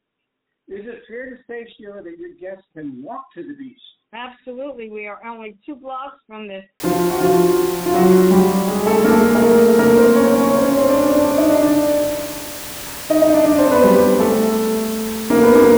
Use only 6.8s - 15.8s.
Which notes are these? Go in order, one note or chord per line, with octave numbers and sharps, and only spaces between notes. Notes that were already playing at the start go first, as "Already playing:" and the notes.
F3 F4
F#4
F3 F4
F4
F#3 F#4
G3 G4
G#3 G#4
A3 A4
A#3 A#4
G#3 G#4
G#3 G#4
A#4
A3 A4
A#3 A#4
C4 C5
C#4 C#5
C#4 C#5
C#4 C#5
C5
C#4 C#5
C4 C5
D4 D5
D4 D5
D4 D5
D#4 D#5
D4 D5
D4 D5
D#4 D#5
D#4 D#5
D4 D5
D4 D5
C4 C5
B3 B4
G3 G4
A3 A4
A#3 A#4
B3 B4
A#3 A#4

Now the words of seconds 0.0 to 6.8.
Is it fair to say, Sheila, that your guests can walk to the beach? Absolutely. We are only two blocks from the